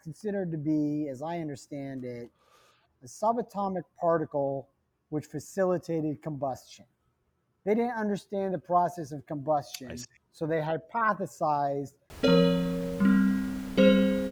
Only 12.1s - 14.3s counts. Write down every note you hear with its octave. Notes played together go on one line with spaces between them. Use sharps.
F3 C4 A#4 C#5
G3 C4
G3 C4 G#4 C5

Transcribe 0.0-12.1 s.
considered to be, as I understand it, a subatomic particle which facilitated combustion. They didn't understand the process of combustion, so they hypothesized